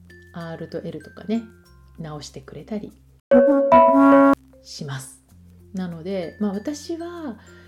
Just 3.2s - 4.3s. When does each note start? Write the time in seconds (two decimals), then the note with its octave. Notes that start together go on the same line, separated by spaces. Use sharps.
3.31 B3 C#5
3.46 D4
3.52 C#4
3.72 B3 E5 B5
3.87 B3
3.92 C#4
4.12 C#5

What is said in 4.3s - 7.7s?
します。なので、まあ、私は